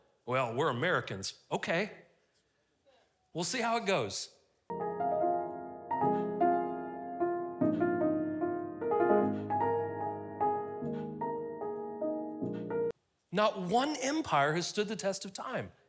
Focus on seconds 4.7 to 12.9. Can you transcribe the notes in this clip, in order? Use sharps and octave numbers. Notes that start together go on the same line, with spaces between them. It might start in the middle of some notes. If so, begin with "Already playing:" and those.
Already playing: F2 F3 G#3 A#4 A#5
G#4 G#5
F5
D#5
F4 F5
A#5
C2 C3 F3 G#3 G#4 G#5
F4 F5
F4
A#1 G#2 F3 D#4
F4
D#4
F4
A#4
G#4
F4
G#3 G#4
G#1 G#2 G#3
G#5
A#4 A#5
G#4 G#5
G#4 G#5
D#2 D#3 G#3
A#4 A#5
G#4 G#5
D#4 D#5
A#1 A#2 F3 G#3
A#4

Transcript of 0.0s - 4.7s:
Well, we're Americans. Okay. We'll see how it goes.